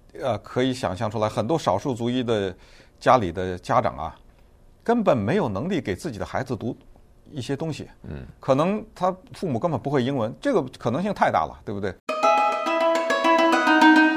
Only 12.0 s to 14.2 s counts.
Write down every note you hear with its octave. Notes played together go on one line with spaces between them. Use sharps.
D#5
G#4 E5
D#5
D#5
E4 E5
E4
C#5
C#5
E4
E4
D#5 F#5
D#4
D#4
D#4